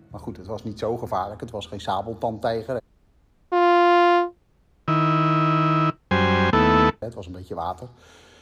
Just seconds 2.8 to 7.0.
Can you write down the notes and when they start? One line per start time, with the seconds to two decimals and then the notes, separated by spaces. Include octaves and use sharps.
3.53 F4
4.88 D#3 E4
6.11 F#2 G3 C5 G#5
6.53 D#2 A3 B3 E4 A4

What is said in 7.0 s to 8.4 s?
het was een beetje water.